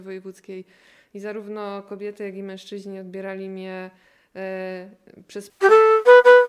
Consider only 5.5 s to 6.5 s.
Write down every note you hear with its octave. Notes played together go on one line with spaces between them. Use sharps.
G4
A4
B4
B4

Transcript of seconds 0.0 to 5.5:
wojewódzkiej i zarówno kobiety, jak i mężczyźni odbierali mnie przez